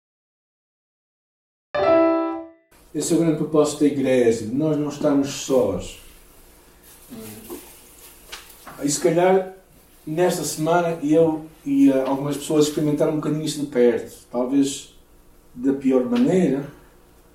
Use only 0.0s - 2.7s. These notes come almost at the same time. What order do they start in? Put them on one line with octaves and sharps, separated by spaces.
D5 G4 E5 E4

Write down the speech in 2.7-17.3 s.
Esse é o grande propósito da igreja, de nós não estarmos sós. E se calhar, nesta semana, eu e algumas pessoas experimentaram um bocadinho isto de perto. Talvez da pior maneira,